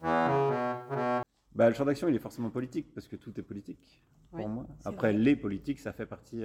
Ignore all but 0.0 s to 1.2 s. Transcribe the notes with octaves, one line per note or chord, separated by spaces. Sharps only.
E2 E3
C#3
B2
C#3
B2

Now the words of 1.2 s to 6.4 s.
Bah, le champ d'action, il est forcément politique parce que tout est politique pour Ouais, moi. Après, vrai. les politiques, ça fait partie.